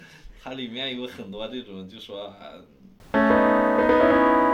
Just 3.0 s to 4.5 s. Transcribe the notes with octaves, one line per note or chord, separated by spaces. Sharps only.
A3 C#4
B3 D#4
B3 D#4
B3 D#4
C#4 E4
C#4 E4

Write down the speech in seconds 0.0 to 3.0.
它里面有很多这种，就说、啊、